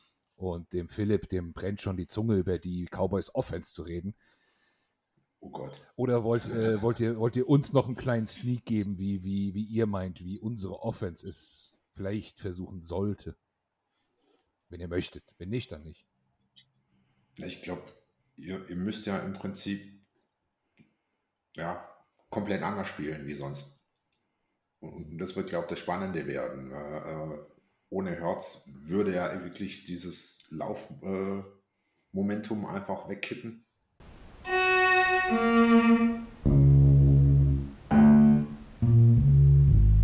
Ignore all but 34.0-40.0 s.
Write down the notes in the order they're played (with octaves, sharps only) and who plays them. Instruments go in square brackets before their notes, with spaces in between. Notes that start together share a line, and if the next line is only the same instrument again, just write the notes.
[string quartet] F#4
A#3
[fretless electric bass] C#2
[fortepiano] D2
[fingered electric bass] A#2
C#2
G#1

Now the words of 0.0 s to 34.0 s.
Und dem Philipp, dem brennt schon die Zunge, über die Cowboys Offense zu reden. Oh Gott. Oder wollt, äh, wollt, ihr, wollt ihr uns noch einen kleinen Sneak geben, wie, wie, wie ihr meint, wie unsere Offense es vielleicht versuchen sollte? Wenn ihr möchtet. Wenn nicht, dann nicht. Ich glaube, ihr, ihr müsst ja im Prinzip ja, komplett anders spielen wie sonst. Und das wird, glaube ich, das Spannende werden. Ohne Herz würde er wirklich dieses Laufmomentum äh, einfach wegkippen.